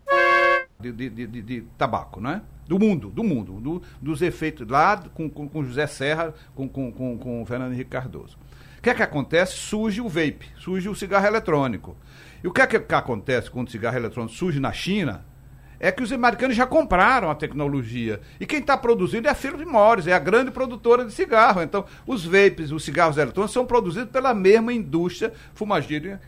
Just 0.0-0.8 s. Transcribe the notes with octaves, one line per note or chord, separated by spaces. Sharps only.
F4 C5 C#5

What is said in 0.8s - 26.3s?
de, de, de, de tabaco, não é? Do mundo, do mundo, do, dos efeitos lá com, com, com José Serra, com, com, com, com Fernando Henrique Cardoso. O que é que acontece? Surge o vape, surge o cigarro eletrônico. E o que é que, acontece quando o cigarro eletrônico surge na China? É que os americanos já compraram a tecnologia. E quem está produzindo é a Philip Morris, é a grande produtora de cigarro. Então, os vapes, os cigarros eletrônicos são produzidos pela mesma indústria fumageira